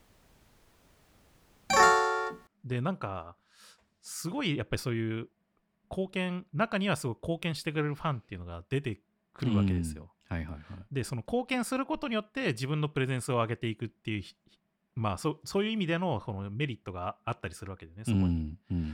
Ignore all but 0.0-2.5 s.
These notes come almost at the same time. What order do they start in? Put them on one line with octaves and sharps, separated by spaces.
G5 C#5 A4 F#4 F5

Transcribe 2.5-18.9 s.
で、なんか、すごいやっぱりそういう貢献、中にはすごい貢献してくれるファンっていうのが出てくるわけですよ。はいはいはい。で、その貢献することによって自分のプレゼンスを上げていくっていう、まあそ、そういう意味でのこのメリットがあったりするわけでね、そこに。うんうん